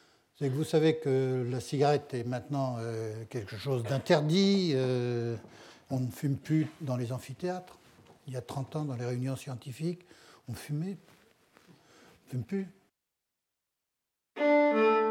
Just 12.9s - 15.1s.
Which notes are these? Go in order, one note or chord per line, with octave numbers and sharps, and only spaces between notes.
D4
A3